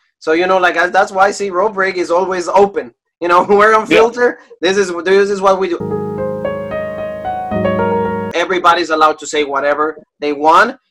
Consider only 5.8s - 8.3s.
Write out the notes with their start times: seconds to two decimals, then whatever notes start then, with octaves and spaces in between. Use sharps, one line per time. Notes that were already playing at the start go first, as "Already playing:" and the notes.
Already playing: G#2 D#3 F#3 G#4 A#4
5.91 G#4
6.18 C5
6.45 C#5
6.71 D#5
6.98 D#5
7.25 F#5
7.51 G#2 F#3 D#5
7.65 C#5
7.79 A#4
7.92 A#4
8.05 A#4